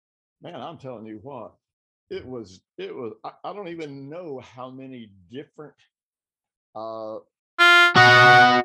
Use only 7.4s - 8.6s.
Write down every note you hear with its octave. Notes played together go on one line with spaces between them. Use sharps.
F4
F#4 D#5 F#5